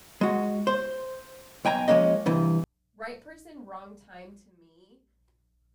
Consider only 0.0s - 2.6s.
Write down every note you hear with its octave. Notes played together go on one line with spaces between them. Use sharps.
G#3 F#4
C5
B1 G5 G#5 A#5
F3 G#3 A#3 C#4 D#5
G2 C3 E3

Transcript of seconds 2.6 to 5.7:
right person, wrong time to me